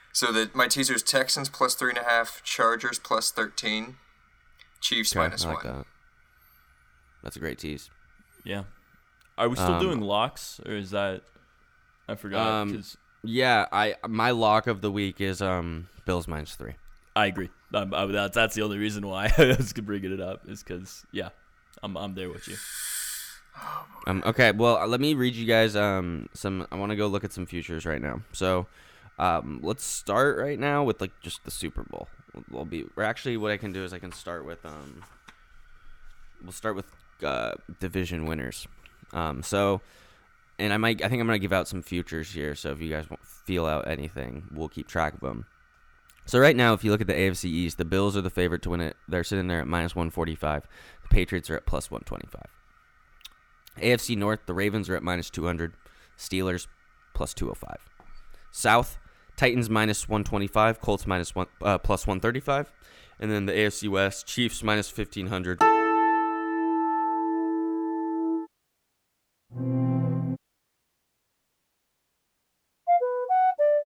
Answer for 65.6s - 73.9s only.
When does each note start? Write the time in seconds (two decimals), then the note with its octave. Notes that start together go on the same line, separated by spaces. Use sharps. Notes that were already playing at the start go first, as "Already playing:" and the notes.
65.61 E4 A4
69.53 B2 E3 C4
72.87 F5
73.01 B4
73.29 F#5
73.59 D5